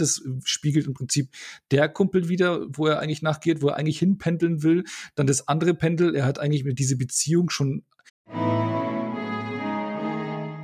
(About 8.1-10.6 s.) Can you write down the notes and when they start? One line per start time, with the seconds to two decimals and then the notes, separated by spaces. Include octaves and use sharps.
8.30 A2 E3 B3 D#4 E4
8.71 B2 A3 C#4
9.13 A2 F#3 B3 G#4
9.54 C#3 G#3 D#4
9.95 D#3 A3 D#4 G#4